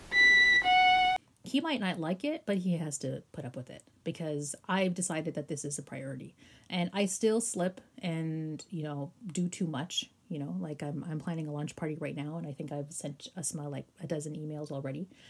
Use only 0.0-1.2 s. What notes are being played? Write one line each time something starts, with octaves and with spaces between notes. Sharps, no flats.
B6
F#5